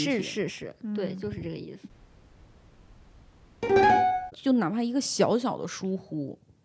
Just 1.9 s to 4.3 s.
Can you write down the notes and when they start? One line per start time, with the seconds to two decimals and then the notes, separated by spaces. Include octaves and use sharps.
3.63 A#4
3.69 G4
3.76 G5
3.83 G#5
3.89 F#5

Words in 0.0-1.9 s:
是是是，对，就是这个意思。